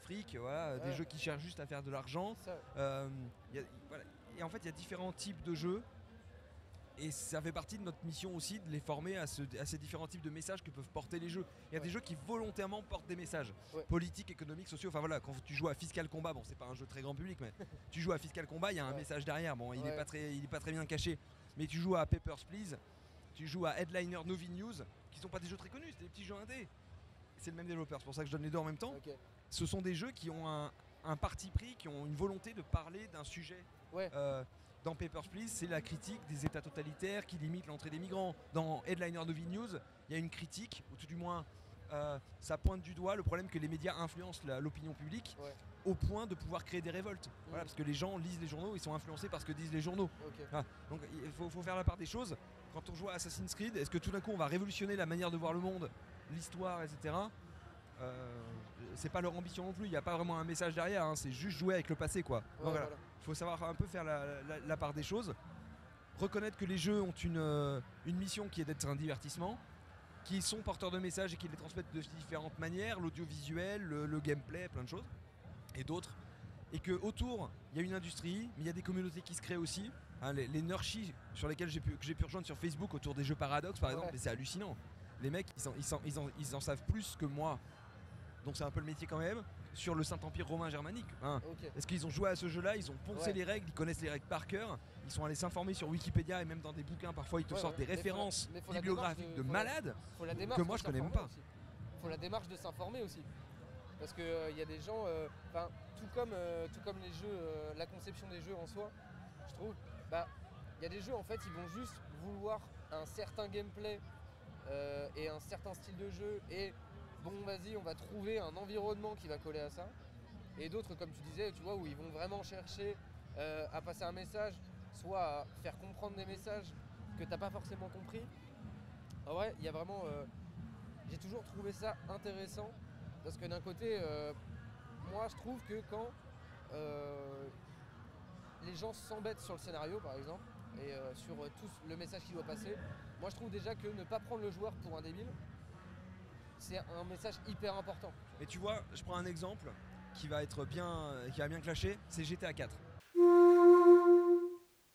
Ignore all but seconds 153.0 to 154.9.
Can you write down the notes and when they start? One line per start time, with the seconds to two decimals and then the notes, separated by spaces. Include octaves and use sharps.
153.16 F4